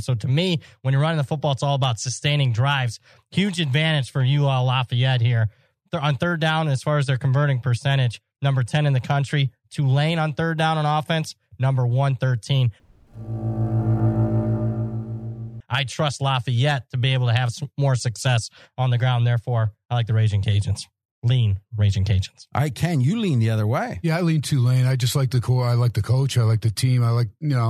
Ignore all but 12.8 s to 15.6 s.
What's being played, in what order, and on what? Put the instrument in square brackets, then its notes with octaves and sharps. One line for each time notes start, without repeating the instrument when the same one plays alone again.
[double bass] A1 A#2